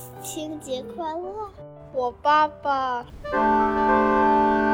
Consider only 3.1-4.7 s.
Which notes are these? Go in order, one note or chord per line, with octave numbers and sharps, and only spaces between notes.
D5
A3 D4 G4 C5
A4
D5
C5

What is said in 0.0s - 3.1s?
亲节快乐！我爸爸